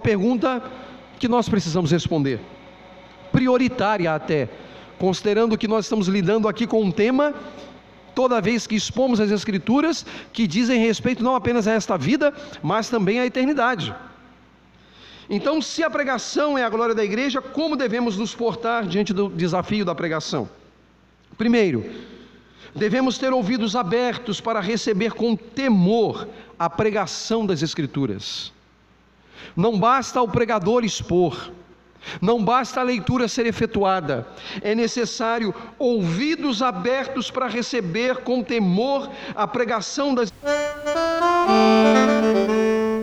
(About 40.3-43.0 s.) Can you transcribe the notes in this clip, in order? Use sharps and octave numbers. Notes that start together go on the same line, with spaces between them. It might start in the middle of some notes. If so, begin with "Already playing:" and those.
D4
D4
E4
F4
A3 G4
D4
C4
D4
A3
G3
A3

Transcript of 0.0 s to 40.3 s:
pergunta que nós precisamos responder, prioritária até, considerando que nós estamos lidando aqui com um tema toda vez que expomos as Escrituras que dizem respeito não apenas a esta vida, mas também à eternidade. Então, se a pregação é a glória da igreja, como devemos nos portar diante do desafio da pregação? Primeiro, devemos ter ouvidos abertos para receber com temor a pregação das Escrituras. Não basta o pregador expor, não basta a leitura ser efetuada, é necessário ouvidos abertos para receber com temor a pregação das